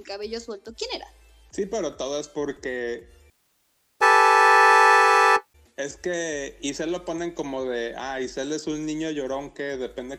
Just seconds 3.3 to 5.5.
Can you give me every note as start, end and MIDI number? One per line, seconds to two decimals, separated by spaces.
4.01 5.36 67
4.01 5.36 69
4.01 5.36 71
4.01 5.36 80
4.01 5.36 81